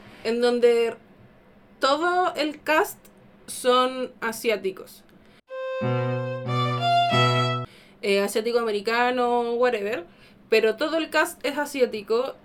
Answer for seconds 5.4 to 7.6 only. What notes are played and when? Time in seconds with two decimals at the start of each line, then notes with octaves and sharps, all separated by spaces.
5.49 C5
5.81 B2
6.46 B2 D5
6.78 F5
7.11 B2 E5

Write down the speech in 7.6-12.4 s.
Eh, asiático americano, whatever. Pero todo el cast es asiático.